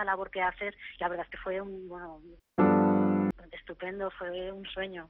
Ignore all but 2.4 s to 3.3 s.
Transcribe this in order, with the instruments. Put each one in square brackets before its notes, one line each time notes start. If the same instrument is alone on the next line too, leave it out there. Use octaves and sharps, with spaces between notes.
[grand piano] G2 F3 B3 D4 A4